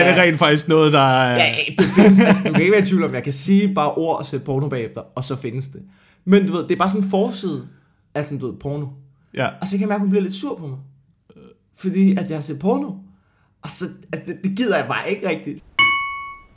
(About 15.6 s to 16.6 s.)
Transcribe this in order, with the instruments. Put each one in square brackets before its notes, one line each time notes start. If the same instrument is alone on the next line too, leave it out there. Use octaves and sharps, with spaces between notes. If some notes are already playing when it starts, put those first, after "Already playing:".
[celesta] C#6 C#7 F#7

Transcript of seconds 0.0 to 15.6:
er det rent faktisk noget, der er... Ja, det findes, altså, du kan ikke være i tvivl om, jeg kan sige bare ord og sætte porno bagefter, og så findes det. Men du ved, det er bare sådan en forside af sådan, du ved, porno. ja. Og så kan jeg mærke, at hun bliver lidt sur på mig. Fordi at jeg har set porno. Og så, at det, det gider jeg bare ikke rigtigt.